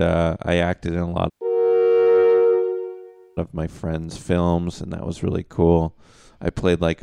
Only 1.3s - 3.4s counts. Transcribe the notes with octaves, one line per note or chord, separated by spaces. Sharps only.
F#4 A#4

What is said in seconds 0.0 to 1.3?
uh, I acted in a lot